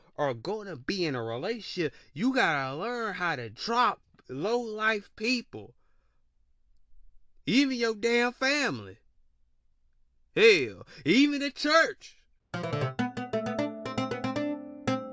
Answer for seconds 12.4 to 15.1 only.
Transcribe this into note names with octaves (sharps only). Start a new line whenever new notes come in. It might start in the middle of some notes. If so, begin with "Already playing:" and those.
F3
E3
D3
C3
B3
B3
A3
B3
D4
C4
C4
B3
C4
D4
C4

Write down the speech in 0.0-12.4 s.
are gonna be in a relationship, you gotta learn how to drop low life people. Even your damn family. Hell, even the church.